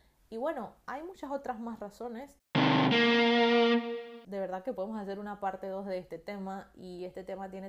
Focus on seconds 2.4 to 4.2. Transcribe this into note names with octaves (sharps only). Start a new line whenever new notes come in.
C3 D#3
A#3